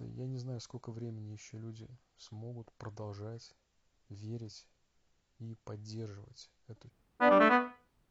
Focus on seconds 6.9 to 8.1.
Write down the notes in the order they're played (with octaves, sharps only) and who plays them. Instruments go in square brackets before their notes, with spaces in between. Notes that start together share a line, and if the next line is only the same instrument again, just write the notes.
[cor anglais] B3 [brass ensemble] D4
[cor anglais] G3
A3
B3